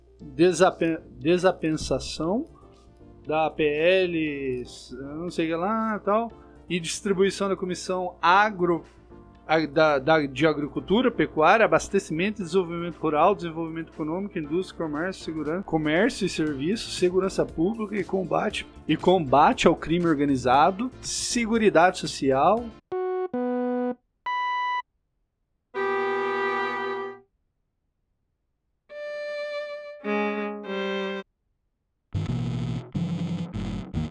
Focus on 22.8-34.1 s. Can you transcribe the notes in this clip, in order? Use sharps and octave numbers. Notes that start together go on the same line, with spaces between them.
F#4
B3
B5
A#2 B3 G4
D5
G#3 C#4
G3 C5
G2 D#3
A1 B2 E3 A#3
G2 C#3 E3 F3
F#1 F#2 A2
A1 E2 D#3 A#3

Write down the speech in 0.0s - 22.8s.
desapen desapensação da PL, não sei lá, tal, e distribuição da comissão agro da, da- de agricultura, pecuária, abastecimento, desenvolvimento rural, desenvolvimento econômico, indústria, comércio, segurança, comércio e serviços, segurança pública e combate e combate ao crime organizado, seguridade social